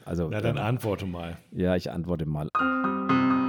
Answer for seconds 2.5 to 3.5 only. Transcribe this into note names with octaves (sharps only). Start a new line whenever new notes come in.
D#6
C4 F6
G3 D#6
C3 D#6
D#6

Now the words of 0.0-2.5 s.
Also, ja, dann ähm, antworte mal. Ja, ich antworte mal.